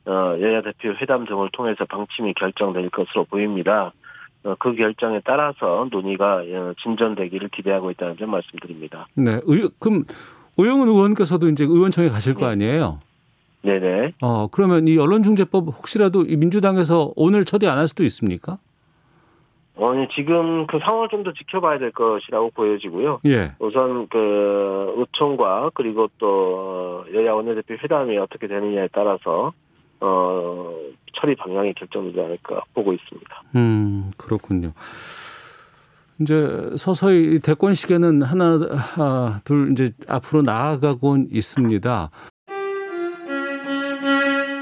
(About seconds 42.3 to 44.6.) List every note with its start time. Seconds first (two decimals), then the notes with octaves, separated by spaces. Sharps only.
42.50 G4
42.88 F4
43.27 C#4
43.65 C#4
44.03 C#4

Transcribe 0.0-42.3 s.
여야 대표 회담 등을 통해서 방침이 결정될 것으로 보입니다. 어, 그 결정에 따라서 논의가 어, 진전되기를 기대하고 있다는 점 말씀드립니다. 네. 의, 그럼 오영훈 의원께서도 이제 의원총회 가실 거 아니에요? 네네. 어, 그러면 이 언론중재법 혹시라도 이 민주당에서 오늘 처리 안 할 수도 있습니까? 어, 예, 지금 그 상황을 좀 더 지켜봐야 될 것이라고 보여지고요. 예. 우선 그 의총과 그리고 또 여야 원내대표 회담이 어떻게 되느냐에 따라서 어 처리 방향이 결정되지 않을까 보고 있습니다. 음, 그렇군요. 이제 서서히 대권 시계는 하나, 아, 둘, 이제 앞으로 나아가곤 있습니다.